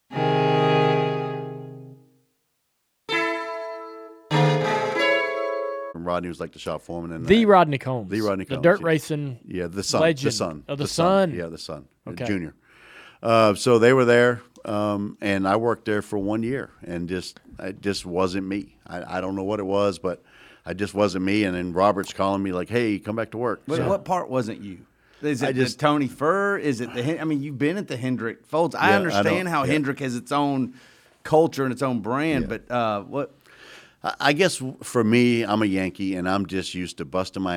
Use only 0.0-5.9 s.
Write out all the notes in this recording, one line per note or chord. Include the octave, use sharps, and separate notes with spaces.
C3 D#3 G#4
E4 A4
D3 A#3 G#4 A4 C5
A#2 G#3
E4 C#5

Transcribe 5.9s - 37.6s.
and Rodney was like the shop foreman. And The uh, Rodney Combs. the Rodney Combs, The dirt yeah. racing. yeah, the son, legend the son, of the son. yeah, the son, Okay. junior. Uh, so they were there, um, and I worked there for one year, and just it just wasn't me. I, I don't know what it was, but I just wasn't me. And then Robert's calling me like, "Hey, come back to work." But So- what part wasn't you? Is it just Tony Furr? Is it the? I mean, you've been at the Hendrick Folds. I Yeah, understand know. how Yeah. Hendrick has its own culture and its own brand, Yeah. but uh, what? I I guess for me, I'm a Yankee, and I'm just used to busting my